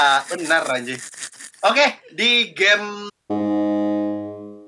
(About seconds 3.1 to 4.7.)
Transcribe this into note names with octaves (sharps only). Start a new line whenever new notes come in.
G#2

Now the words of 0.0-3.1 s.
benar anjing. Oke, di game